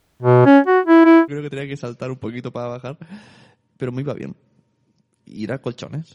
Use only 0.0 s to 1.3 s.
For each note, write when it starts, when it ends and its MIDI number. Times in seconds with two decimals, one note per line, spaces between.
0.23 0.43 47
0.46 0.59 61
0.67 0.80 66
0.86 1.02 64
1.05 1.20 64